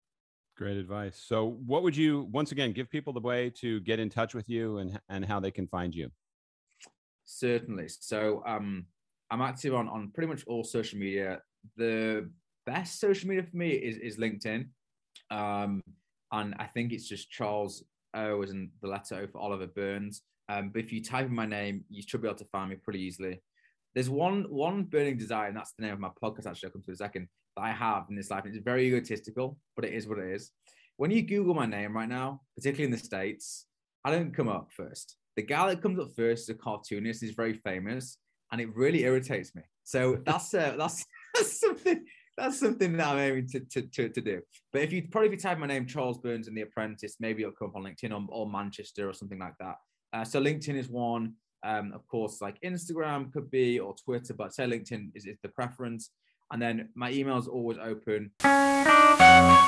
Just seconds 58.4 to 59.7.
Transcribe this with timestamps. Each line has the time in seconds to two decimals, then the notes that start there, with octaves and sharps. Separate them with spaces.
58.44 C#4
58.86 D4 D#4
59.20 F2 C#5 F#5
59.48 C#6